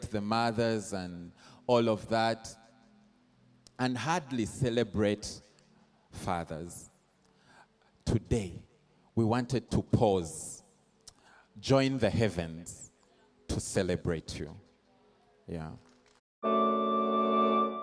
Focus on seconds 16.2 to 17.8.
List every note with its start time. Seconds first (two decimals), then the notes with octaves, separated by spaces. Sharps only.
16.43 F#2 D3 A3 D6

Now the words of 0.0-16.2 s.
the mothers and all of that, and hardly celebrate fathers. Today, we wanted to pause, join the heavens to celebrate you. Yeah.